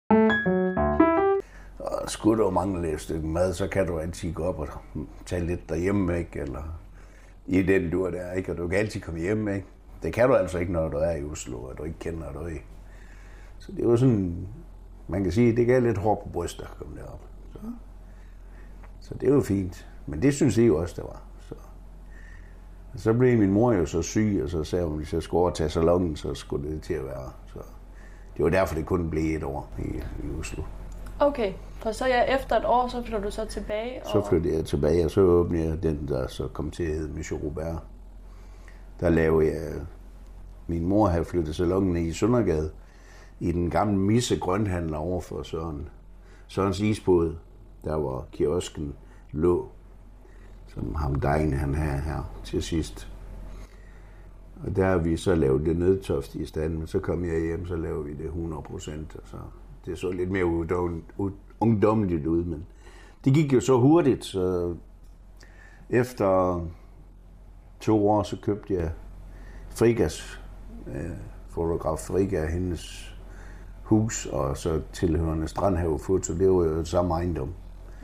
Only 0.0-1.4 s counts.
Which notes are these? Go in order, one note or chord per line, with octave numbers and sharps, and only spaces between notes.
A3
G#6
F#3
D2
E4
G4